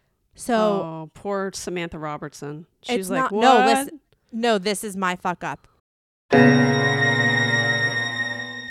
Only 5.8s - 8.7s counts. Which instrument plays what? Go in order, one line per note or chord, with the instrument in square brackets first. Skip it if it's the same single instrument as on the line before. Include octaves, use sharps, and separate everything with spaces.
[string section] A#2 [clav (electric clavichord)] C#3 [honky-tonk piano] B3 [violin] A#6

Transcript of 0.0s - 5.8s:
so oh, poor Samantha Robertson. She's like, not. what? No, listen. No, this is my fuck up.